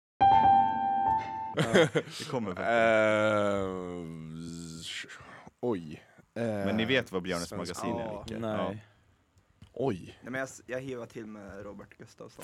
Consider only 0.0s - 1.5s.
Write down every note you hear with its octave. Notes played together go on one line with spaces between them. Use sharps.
G5
A5
G5
A5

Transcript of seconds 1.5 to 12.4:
det kommer bättre. Eh, oj. Eh, Men ni vet vad Björnes svensk magasin är? komiker. Nej. Oj. Nej, men jag, jag hivar till med Robert Gustafsson.